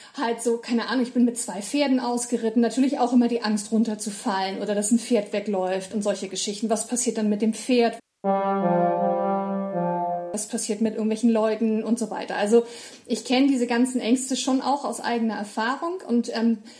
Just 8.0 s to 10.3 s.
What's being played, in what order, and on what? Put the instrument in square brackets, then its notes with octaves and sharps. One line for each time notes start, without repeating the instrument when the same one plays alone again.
[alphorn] G3
F3
G3
F3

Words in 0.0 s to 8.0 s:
halt so, keine Ahnung, ich bin mit zwei Pferden ausgeritten. Natürlich auch immer die Angst runterzufallen oder dass ein Pferd wegläuft und solche Geschichten. Was passiert dann mit dem Pferd?